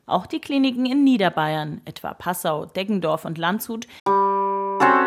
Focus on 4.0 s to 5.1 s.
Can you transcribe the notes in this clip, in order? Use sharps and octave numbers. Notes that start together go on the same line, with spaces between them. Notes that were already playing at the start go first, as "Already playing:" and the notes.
G3
C4 C#4 F#4 A4